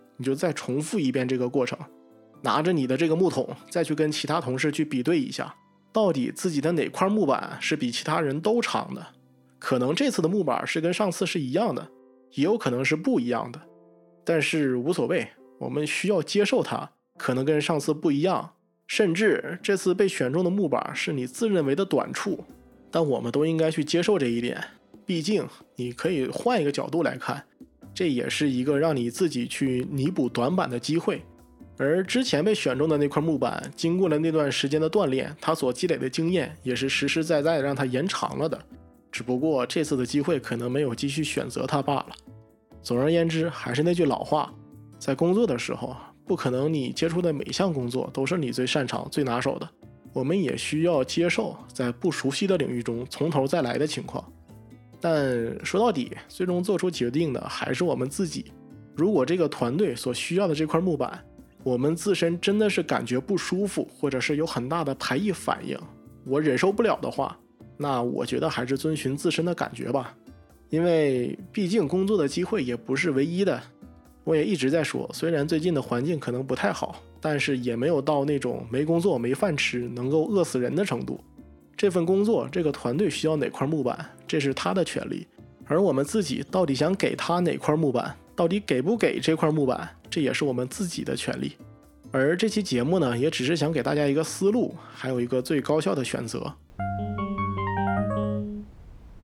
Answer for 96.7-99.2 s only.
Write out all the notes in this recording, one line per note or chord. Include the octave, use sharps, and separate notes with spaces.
G2 F5
G#3
G3 C#6
G2 C#6
G3 C6
A#5
G3 G5
F5
G#2 D#5
C#5
G#3
C#5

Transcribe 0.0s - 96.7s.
你就再重复一遍这个过程，拿着你的这个木桶，再去跟其他同事去比对一下，到底自己的哪块木板是比其他人都长的。可能这次的木板是跟上次是一样的，也有可能是不一样的，但是无所谓。我们需要接受它可能跟上次不一样，甚至这次被选中的木板是你自认为的短处，但我们都应该去接受这一点。毕竟你可以换一个角度来看，这也是一个让你自己去弥补短板的机会。而之前被选中的那块木板，经过了那段时间的锻炼，它所积累的经验也是实实在在让它延长了的。只不过这次的机会可能没有继续选择它罢了。总而言之，还是那句老话。在工作的时候，不可能你接触的每项工作都是你最擅长、最拿手的。我们也需要接受在不熟悉的领域中从头再来的情况。但说到底，最终做出决定的还是我们自己。如果这个团队所需要的这块木板，我们自身真的是感觉不舒服，或者是有很大的排异反应，我忍受不了的话，那我觉得还是遵循自身的感觉吧。因为毕竟工作的机会也不是唯一的。我也一直在说，虽然最近的环境可能不太好，但是也没有到那种没工作、没饭吃、能够饿死人的程度。这份工作，这个团队需要哪块木板，这是他的权利。而我们自己到底想给他哪块木板，到底给不给这块木板，这也是我们自己的权利。而这期节目呢，也只是想给大家一个思路，还有一个最高效的选择。